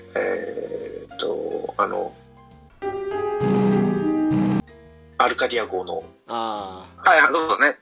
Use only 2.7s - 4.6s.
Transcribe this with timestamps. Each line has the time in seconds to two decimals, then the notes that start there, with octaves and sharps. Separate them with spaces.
2.82 G4
3.11 G#4
3.40 C3 E3 G3 B3 G#4
3.71 G4
4.00 D#4
4.30 C3 E3 G3 B3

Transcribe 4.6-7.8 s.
アルカディア号の、ああいはい、そうだね。